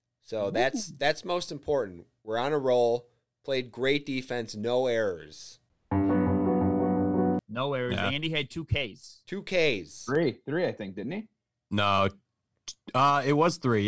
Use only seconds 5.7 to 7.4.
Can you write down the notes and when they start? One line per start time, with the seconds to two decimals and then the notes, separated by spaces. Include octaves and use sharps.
5.91 G2
6.09 F#3 B3 F#4
6.27 G2
6.44 F#3 B3 F#4
6.61 G2
6.79 F#3 B3 F#4
6.97 G2
7.14 F#3 B3 F#4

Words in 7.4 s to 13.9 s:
No errors. Yeah. Andy had two Ks. Two Ks. three three I think didn't he? No, uh, it was three.